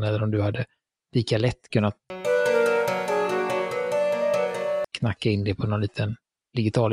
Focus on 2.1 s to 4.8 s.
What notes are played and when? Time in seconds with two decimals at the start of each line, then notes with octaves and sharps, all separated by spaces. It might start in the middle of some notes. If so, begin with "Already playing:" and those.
Already playing: F#3
2.25 D4 B4
2.46 A#3
2.53 A#4
2.66 F#3
2.88 F#3
3.08 D4 G#4
3.29 A#3 F#4
3.50 F#3
3.71 F#3 B4
3.92 D4 D5
4.12 A#3
4.20 D#5
4.34 F#3 B4
4.47 D5
4.54 F#3